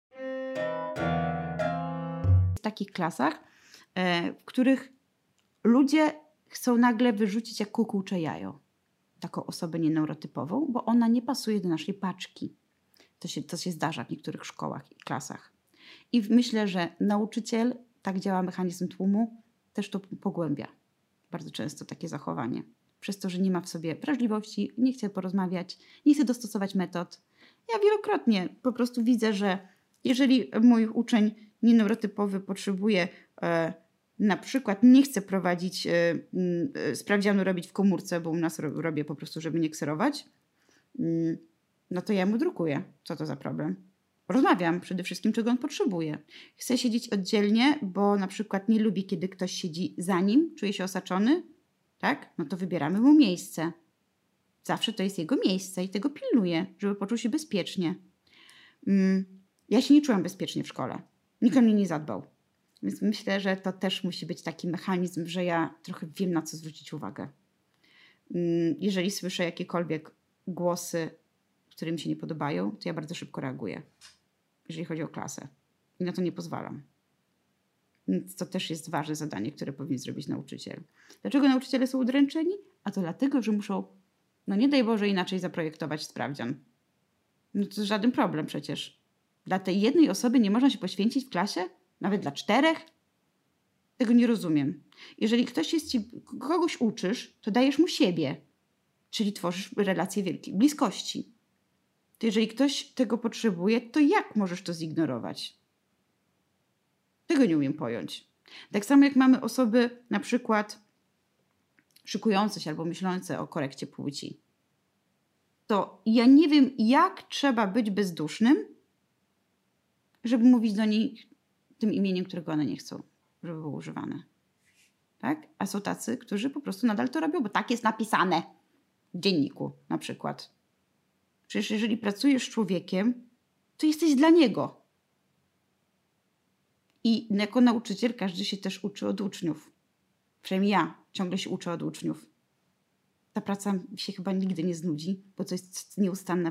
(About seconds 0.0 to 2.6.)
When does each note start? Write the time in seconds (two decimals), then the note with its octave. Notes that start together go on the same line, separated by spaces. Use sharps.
0.14 C4
0.55 E3 D#4 B4
0.96 E2 D3 D#3 F5
1.59 E3 C4 D#5 F5 G#5
2.24 F#2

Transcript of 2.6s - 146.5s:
w takich klasach, e, w których ludzie chcą nagle wyrzucić jak kukułcze jajo. taką osobę nieneurotypową, bo ona nie pasuje do naszej paczki. To się, to się zdarza w niektórych szkołach i klasach. I myślę, że nauczyciel, tak działa mechanizm tłumu, też to pogłębia. Bardzo często takie zachowanie. Przez to, że nie ma w sobie wrażliwości, nie chce porozmawiać, nie chce dostosować metod. Ja wielokrotnie po prostu widzę, że jeżeli mój uczeń nieneurotypowy potrzebuje e, na przykład nie chce prowadzić e, sprawdzianu robić w komórce, bo u nas ro, robię po prostu, żeby nie kserować, mm, no to ja mu drukuję. Co to za problem? Rozmawiam przede wszystkim, czego on potrzebuje. Chce siedzieć oddzielnie, bo na przykład nie lubi, kiedy ktoś siedzi za nim, czuje się osaczony, tak? No to wybieramy mu miejsce. Zawsze to jest jego miejsce i tego pilnuje, żeby poczuł się bezpiecznie. Mm, ja się nie czułam bezpiecznie w szkole. Nikt o mnie nie zadbał. Więc myślę, że to też musi być taki mechanizm, że ja trochę wiem, na co zwrócić uwagę. Mm, jeżeli słyszę jakiekolwiek głosy, które mi się nie podobają, to ja bardzo szybko reaguję, jeżeli chodzi o klasę. I na to nie pozwalam. Więc to też jest ważne zadanie, które powinien zrobić nauczyciel. Dlaczego nauczyciele są udręczeni? A to dlatego, że muszą, no nie daj Boże, inaczej zaprojektować sprawdzian. No to żaden problem przecież. Dla tej jednej osoby nie można się poświęcić w klasie? Nawet dla czterech? Tego nie rozumiem. Jeżeli ktoś jest ci, kogoś uczysz, to dajesz mu siebie, czyli tworzysz relacje wielkiej bliskości. To jeżeli ktoś tego potrzebuje, to jak możesz to zignorować? Tego nie umiem pojąć. Tak samo jak mamy osoby na przykład szykujące się albo myślące o korekcie płci. To ja nie wiem, jak trzeba być bezdusznym, żeby mówić do nich tym imieniem, którego one nie chcą, żeby było używane. Tak? A są tacy, którzy po prostu nadal to robią, bo tak jest napisane w dzienniku na przykład. Przecież jeżeli pracujesz z człowiekiem, to jesteś dla niego. I jako nauczyciel każdy się też uczy od uczniów. Przynajmniej ja ciągle się uczę od uczniów. Ta praca się chyba nigdy nie znudzi, bo to jest nieustanna